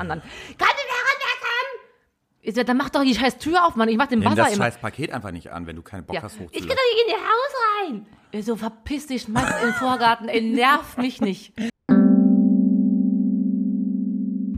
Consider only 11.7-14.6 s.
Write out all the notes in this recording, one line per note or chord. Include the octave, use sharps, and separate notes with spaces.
G3 A3 B3 C4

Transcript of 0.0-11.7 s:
anderen. Kann sie da runterkommen? Ich sag, dann mach doch die scheiß Tür auf, Mann, ich mach den Nimm Buzzer das immer. scheiß Paket einfach nicht an, wenn du keinen Bock Ja. hast Ich kann hochzuladen. doch nicht in ihr Haus rein. Ich so, verpiss dich, schmeiß den Vorgarten, ey, nerv mich nicht.